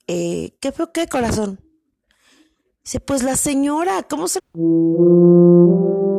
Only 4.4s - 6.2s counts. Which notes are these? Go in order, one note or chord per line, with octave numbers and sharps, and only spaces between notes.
E3
F3
G3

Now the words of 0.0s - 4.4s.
eh, ¿qué feo qué, corazón? Dice, pues la señora, ¿cómo se